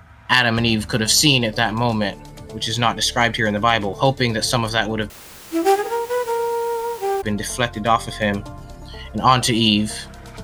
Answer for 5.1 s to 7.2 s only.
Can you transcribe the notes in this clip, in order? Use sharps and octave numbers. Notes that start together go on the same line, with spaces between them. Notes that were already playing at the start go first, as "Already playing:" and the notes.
E4
G4
G#4
B4
A#4
B4
A#4
G4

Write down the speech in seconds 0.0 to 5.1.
Adam and Eve could have seen at that moment, which is not described here in the Bible, hoping that some of that would have